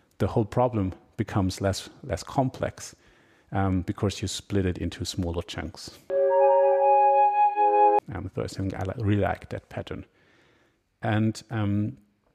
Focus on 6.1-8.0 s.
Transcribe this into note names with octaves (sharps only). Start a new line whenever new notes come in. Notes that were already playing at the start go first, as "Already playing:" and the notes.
Already playing: G4 C#5
A#5
G#5
A#5
G#5
G5
G#5
E4 G#4 C5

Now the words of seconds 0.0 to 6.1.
the whole problem becomes less less complex um, because you split it into smaller chunks.